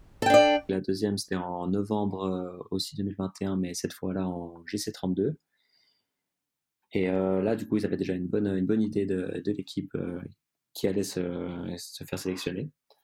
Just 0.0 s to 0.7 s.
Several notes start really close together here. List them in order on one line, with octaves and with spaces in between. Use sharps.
A4 G5 D4 D5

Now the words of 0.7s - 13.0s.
La deuxième, c'était en novembre euh, aussi 2021, mais cette fois-là en GC32. Et euh, là, du coup, ils avaient déjà une bonne, idée de, l'équipe euh, qui allait se, faire sélectionner.